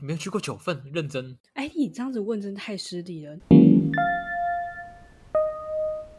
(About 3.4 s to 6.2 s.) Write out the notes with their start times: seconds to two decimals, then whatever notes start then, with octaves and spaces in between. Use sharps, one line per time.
3.51 D#3 E3 F#3 G#3 A#3 C#4
3.94 F5 A6
5.35 D#5